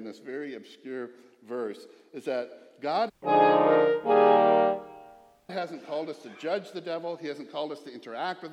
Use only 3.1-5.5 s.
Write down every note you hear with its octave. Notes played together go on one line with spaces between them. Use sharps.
D3 F3 G#3 D#4 G#4
A#4
D#3 G3 A#3 G#4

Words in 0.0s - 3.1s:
this very obscure verse is that God